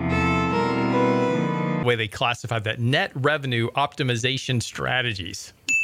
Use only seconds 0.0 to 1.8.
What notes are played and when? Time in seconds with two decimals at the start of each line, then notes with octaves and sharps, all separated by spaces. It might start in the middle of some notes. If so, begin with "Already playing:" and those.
Already playing: E2 C3 F3
0.10 A4
0.50 B2 G3 C4 E4 A#4
0.91 B4
1.31 D3 F3 A#3 D#4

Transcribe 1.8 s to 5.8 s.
way they classify that net revenue optimization strategies.